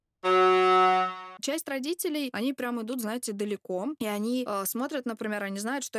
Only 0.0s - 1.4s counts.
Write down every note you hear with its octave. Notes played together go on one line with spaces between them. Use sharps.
F#3